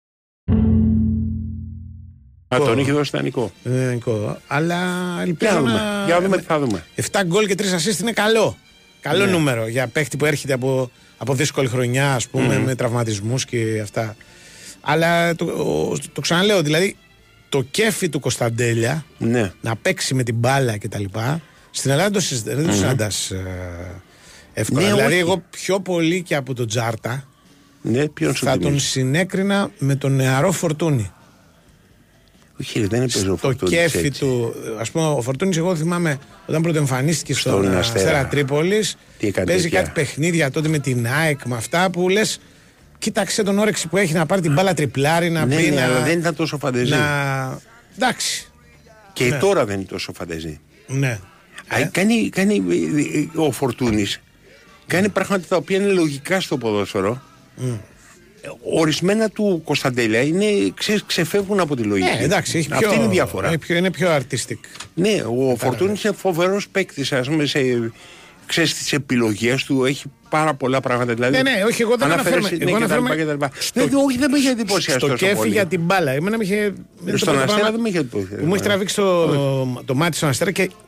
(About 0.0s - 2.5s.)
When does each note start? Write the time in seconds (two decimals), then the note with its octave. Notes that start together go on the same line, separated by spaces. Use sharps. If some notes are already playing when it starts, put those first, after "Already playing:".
0.48 C2 F2 B2 A3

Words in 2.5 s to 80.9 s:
Α, τον έχει δώσει δανεικό. δανεικό. Αλλά ελπίζω για να. Για να δούμε τι θα δούμε. 7 γκολ και 3 assist είναι καλό. Καλό ναι. νούμερο για παίχτη που έρχεται από, από δύσκολη χρονιά, ας πούμε, mm. με τραυματισμούς και αυτά. Αλλά το, το ξαναλέω, δηλαδή το κέφι του Κωνσταντέλια ναι. να παίξει με την μπάλα κτλ. Στην Ελλάδα δεν το συναντάς εύκολα. Ναι, δηλαδή, όχι. εγώ πιο πολύ και από τον Τζάρτα ναι, θα τον συνέκρινα με τον νεαρό Φορτούνη. Όχι, δεν είναι Το κέφι του. Α πούμε, ο Φορτούνης, εγώ θυμάμαι όταν πρωτοεμφανίστηκε στον, στον Αστέρα Τρίπολης. Παίζει κάτι παιχνίδια τότε με την ΑΕΚ, με αυτά που λες. Κοίταξε τον όρεξη που έχει να πάρει την μπάλα τριπλάρι, να ναι, πει. Ναι, αλλά δεν ήταν τόσο φαντεζή. Να... Εντάξει. Και ναι. τώρα δεν είναι τόσο φαντεζή. Ναι. Α, ε; κάνει, κάνει ε, ε, ο Φορτούνης κάνει πράγματα τα οποία είναι λογικά στο ποδόσφαιρο. Mm. Ορισμένα του Κωνσταντέλια είναι, ξε, ξεφεύγουν από τη λογική. Ναι, εντάξει, έχει Αυτή πιο, είναι η διαφορά. Είναι πιο, είναι πιο artistic. Ναι, ο Φορτούνη είναι φοβερός παίκτη. Α πούμε, σε, ξέρεις τις επιλογές του έχει πάρα πολλά πράγματα δηλαδή, ναι ναι όχι εγώ δεν αναφέρομαι εγώ αναφέρομαι δεν, όχι δεν με είχε εντυπωσιάσει στο κέφι για την μπάλα εμένα με είχε στον Αστέρα δεν με είχε εντυπωσιάσει μου έχει τραβήξει το, το μάτι στον Αστέρα και